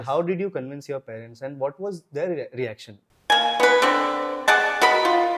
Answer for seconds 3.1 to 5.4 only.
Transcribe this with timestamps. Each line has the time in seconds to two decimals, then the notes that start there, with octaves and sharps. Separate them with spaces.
3.30 A#3 G#5
3.60 B3 B4
3.82 D3 C4
4.48 G#4 D5 F#5 A5
4.81 F#4 A#4 D#5 B5
5.05 F4